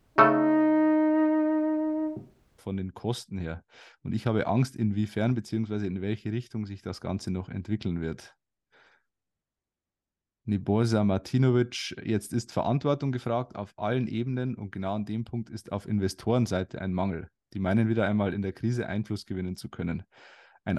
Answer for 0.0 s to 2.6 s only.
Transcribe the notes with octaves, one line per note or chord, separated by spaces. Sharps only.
C#3 A3 D#4 A4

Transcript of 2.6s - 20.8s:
von den Kosten her. Und ich habe Angst, inwiefern bzw. in welche Richtung sich das Ganze noch entwickeln wird. Niborza Martinovic, jetzt ist Verantwortung gefragt auf allen Ebenen und genau an dem Punkt ist auf Investorenseite ein Mangel. Die meinen wieder einmal in der Krise Einfluss gewinnen zu können ein